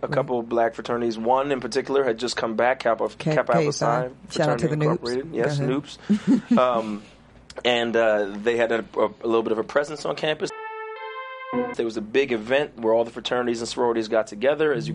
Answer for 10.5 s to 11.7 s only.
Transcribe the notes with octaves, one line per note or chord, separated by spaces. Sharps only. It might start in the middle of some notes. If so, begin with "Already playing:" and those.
Already playing: A4
C5
B3